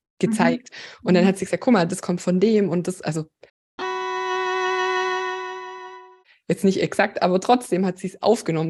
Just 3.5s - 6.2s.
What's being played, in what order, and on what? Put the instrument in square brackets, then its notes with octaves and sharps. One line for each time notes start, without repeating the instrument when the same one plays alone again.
[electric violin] F#4 B5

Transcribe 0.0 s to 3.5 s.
gezeigt. Mhm. Und dann hat sie gesagt, guck mal, das kommt von dem und das, also